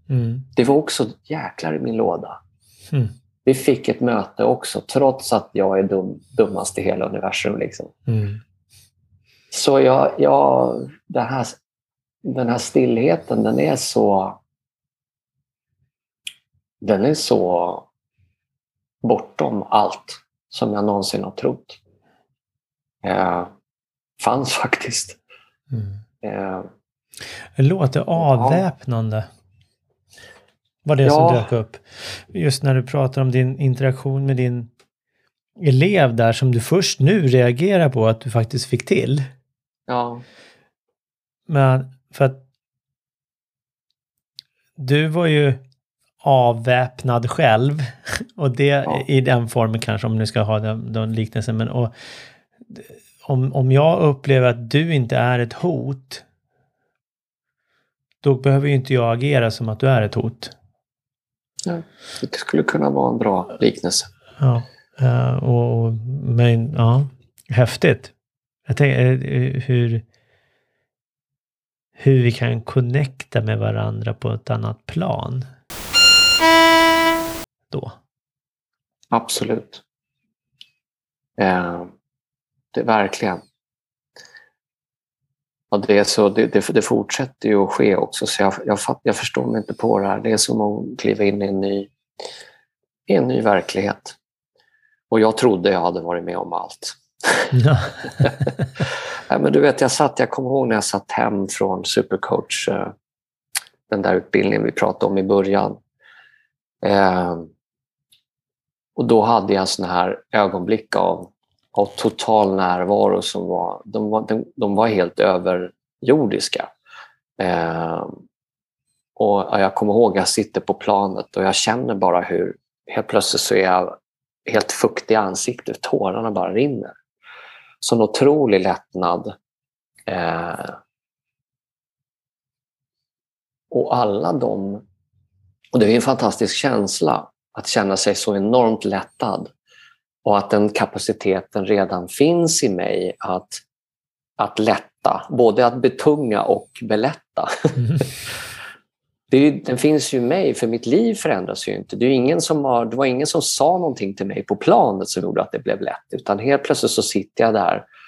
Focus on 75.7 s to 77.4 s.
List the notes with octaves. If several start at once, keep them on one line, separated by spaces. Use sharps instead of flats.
F6
E4